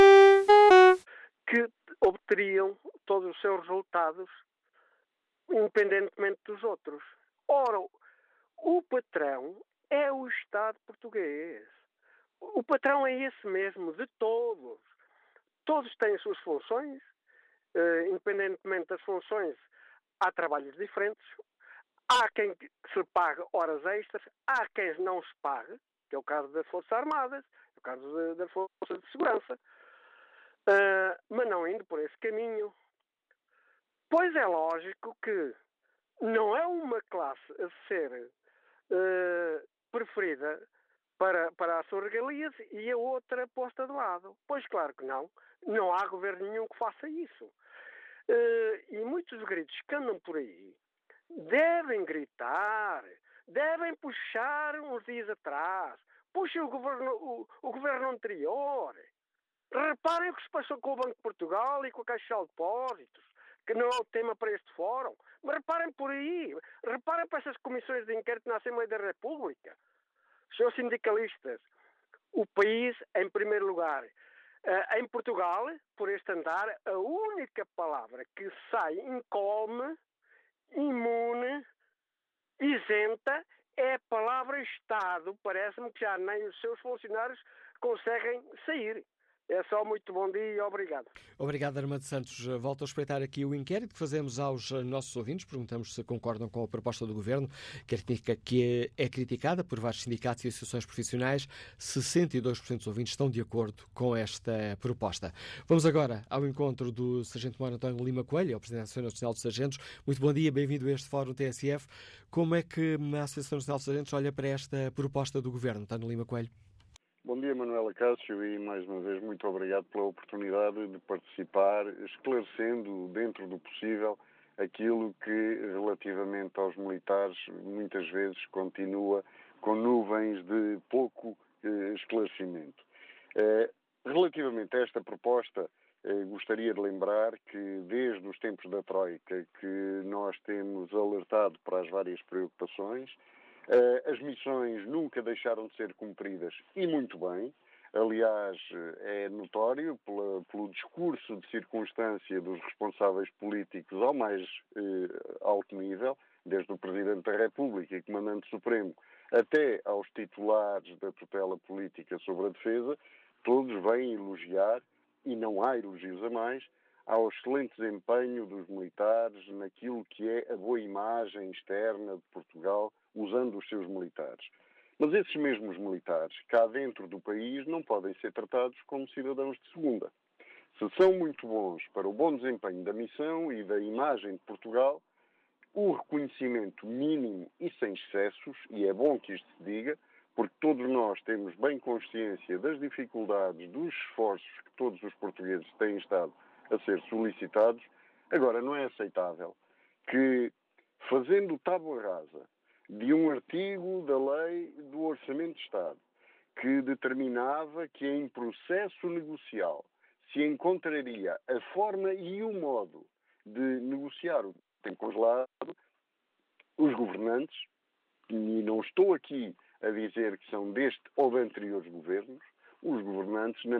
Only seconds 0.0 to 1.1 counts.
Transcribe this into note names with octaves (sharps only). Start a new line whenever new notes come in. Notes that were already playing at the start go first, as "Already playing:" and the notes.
Already playing: G4
G#4
F#4